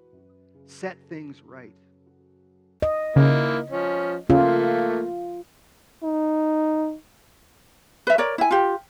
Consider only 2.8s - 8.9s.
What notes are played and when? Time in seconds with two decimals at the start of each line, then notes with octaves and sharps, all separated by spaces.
2.82 D#5
3.16 C#3 A#3 D#4 E4
3.70 F3 C#4
4.30 C#3 A3 A#3 F4
6.03 D#4
8.07 B4 E5
8.18 A#4 C#5 D5
8.38 E4 G#5
8.51 F4 G4